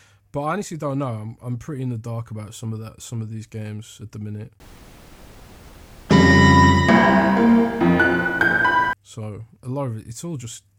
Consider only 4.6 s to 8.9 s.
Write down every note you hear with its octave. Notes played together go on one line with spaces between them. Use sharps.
F2 C#3 G3 B5 A#6
C2
A#3
F2
F#6
G6
B5